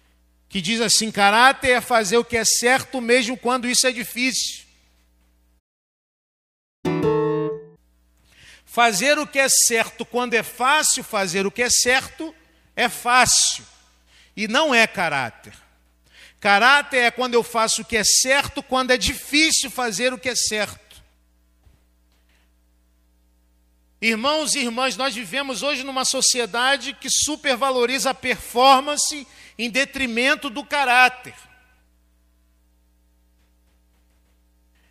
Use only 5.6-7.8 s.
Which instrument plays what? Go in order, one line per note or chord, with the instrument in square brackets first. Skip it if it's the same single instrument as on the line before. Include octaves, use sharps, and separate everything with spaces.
[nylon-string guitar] E3 D4 F#4
[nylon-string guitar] D#3 [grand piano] A4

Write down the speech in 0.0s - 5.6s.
que diz assim: caráter é fazer o que é certo mesmo quando isso é difícil.